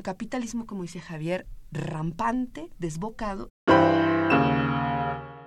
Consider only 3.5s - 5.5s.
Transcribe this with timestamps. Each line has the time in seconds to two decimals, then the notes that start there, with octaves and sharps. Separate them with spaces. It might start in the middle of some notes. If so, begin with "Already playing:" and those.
3.68 G2 E3 C5 G5 B5
4.30 D#2 C#3 E7